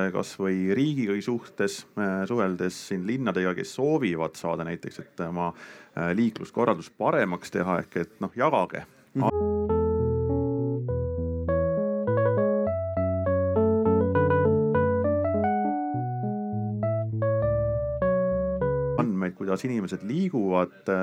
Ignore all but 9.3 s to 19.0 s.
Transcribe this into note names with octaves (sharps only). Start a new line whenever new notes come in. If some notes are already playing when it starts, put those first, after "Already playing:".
Already playing: E2 G#4
G#3
E2 A4
B2
C#4
B2
E2 B4
E2
E3 C#5
G#3
A2 B4
C#5
B4
G#3 C#5
F#2 E5
F#2 E5
F#2 C#5
A3 A4
F#2 A4
B4
D3 B4
B4
A3 A4
F#2 B4
D4 D5
E5
G#3
F#5
D4
B2
G#3
A2
A2 E5
A2
C#5
C#2 D5
B2
F#3 C#5
C#2
C#3 B4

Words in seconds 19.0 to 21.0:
andmeid, kuidas inimesed liiguvad.